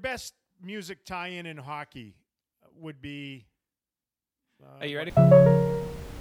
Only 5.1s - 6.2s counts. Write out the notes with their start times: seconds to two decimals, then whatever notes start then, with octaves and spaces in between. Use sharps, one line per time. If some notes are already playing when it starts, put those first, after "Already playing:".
5.17 C#3 F3 E5
5.31 C#5
5.46 A#4